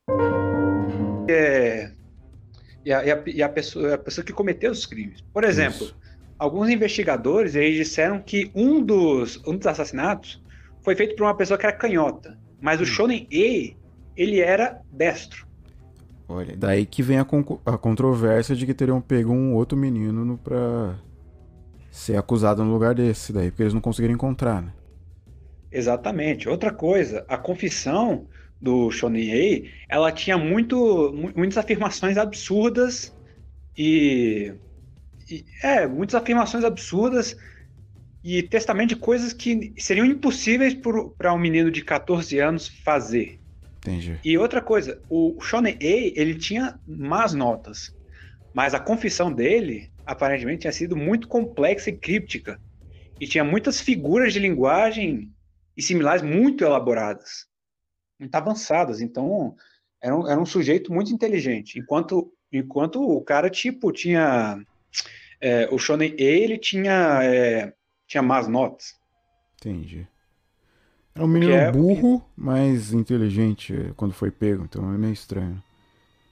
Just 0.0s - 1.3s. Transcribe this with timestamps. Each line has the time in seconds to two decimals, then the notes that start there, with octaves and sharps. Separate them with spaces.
0.08 G2 C5
0.19 A#4
0.31 G2 C5
0.54 G2
0.77 G#2
1.00 G#2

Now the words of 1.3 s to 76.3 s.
É, e, a, e, a, e a, pessoa, a pessoa que cometeu os crimes. Por exemplo, Isso. alguns investigadores eles disseram que um dos, um dos assassinatos foi feito por uma pessoa que era canhota, mas o hum. Shonen E ele era destro. Olha, daí que vem a, a controvérsia de que teriam pego um outro menino no, pra ser acusado no lugar desse daí, porque eles não conseguiram encontrar, né? Exatamente. Outra coisa, a confissão do Shonen ela tinha muito, muitas afirmações absurdas e, e, é, muitas afirmações absurdas e testamento de coisas que seriam impossíveis para um menino de 14 anos fazer. Entendi. E outra coisa, o Shonen A, ele tinha más notas, mas a confissão dele, aparentemente, tinha sido muito complexa e críptica, e tinha muitas figuras de linguagem e similares muito elaboradas, muito avançadas, então era um, era um sujeito muito inteligente, enquanto, enquanto o cara, tipo, tinha... É, o Shonen A, ele tinha, é, tinha más notas. Entendi. É um menino é, burro, mas inteligente quando foi pego, então é meio estranho.